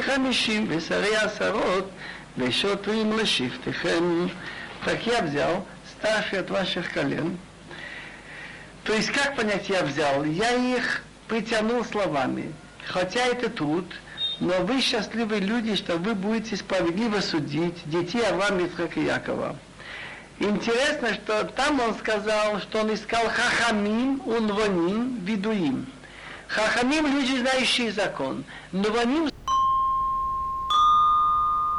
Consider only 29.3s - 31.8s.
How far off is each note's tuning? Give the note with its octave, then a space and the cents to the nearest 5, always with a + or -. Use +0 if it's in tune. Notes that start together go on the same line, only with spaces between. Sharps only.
C6 +25
D#6 -35